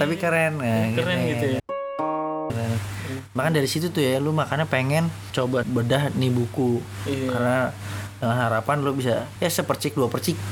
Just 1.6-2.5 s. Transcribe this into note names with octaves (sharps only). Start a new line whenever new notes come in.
C#5
D#3